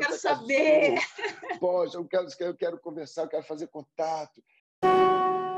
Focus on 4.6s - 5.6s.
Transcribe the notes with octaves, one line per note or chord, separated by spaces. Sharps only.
F#4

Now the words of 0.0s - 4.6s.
Quero saber. Poxa, eu quero, eu quero conversar, eu quero fazer contato.